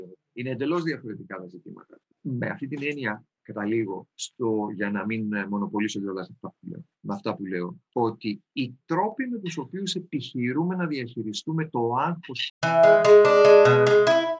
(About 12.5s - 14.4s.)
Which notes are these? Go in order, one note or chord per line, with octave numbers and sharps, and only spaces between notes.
E3
G#3
G#3
D4
G#3
B2
G#3
E4